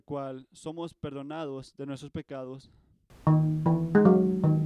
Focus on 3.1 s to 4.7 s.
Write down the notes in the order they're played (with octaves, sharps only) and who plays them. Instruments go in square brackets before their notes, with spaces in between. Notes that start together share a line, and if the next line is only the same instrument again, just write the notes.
[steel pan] D#3
E3
G#3
F#3
D#3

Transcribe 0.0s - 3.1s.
cual somos perdonados de nuestros pecados